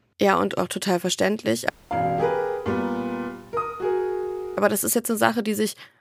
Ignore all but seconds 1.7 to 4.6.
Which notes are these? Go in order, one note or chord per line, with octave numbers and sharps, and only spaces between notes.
E1 A1 F5
G4 G#4 A#4 B4
A#2 G3 B3
A#4 D#6
F#4 G#4 A#4